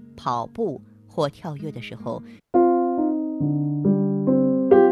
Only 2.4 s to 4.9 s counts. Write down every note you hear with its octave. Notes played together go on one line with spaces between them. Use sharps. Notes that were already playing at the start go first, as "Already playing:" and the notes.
C4 F4
D#4
D3
G3
C4
F4 G4